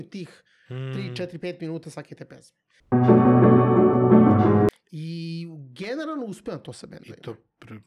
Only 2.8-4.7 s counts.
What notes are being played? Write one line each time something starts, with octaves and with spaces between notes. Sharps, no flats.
B2
F#3 A3 D4
B2
F#3 A3 D4
B2
F#3 A3 D4
B2
F#3 A3 D4
G#2
E3 G#3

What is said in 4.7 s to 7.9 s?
I generalno uspevam to sa bendovima. I to, pre,